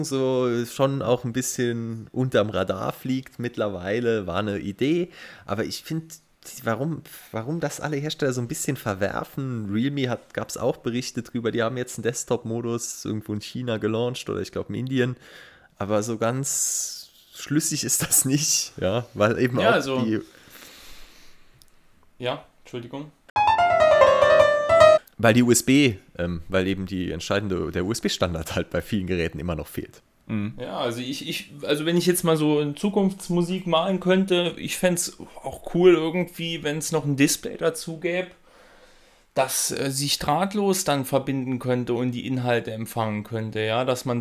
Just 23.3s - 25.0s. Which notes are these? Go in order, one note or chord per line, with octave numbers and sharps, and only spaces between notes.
G#5
A5
F5
E5
D#5
D5
C5
C#5
D5
D#5
D5
E5
D#5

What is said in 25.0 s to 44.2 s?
Weil die USB, ähm, weil eben die entscheidende, der USB-Standard halt bei vielen Geräten immer noch fehlt. Mhm. Ja, also ich, ich, also wenn ich jetzt mal so in Zukunftsmusik malen könnte, ich fände es auch cool irgendwie, wenn es noch ein Display dazu gäbe das äh, sich drahtlos dann verbinden könnte und die Inhalte empfangen könnte, ja, dass man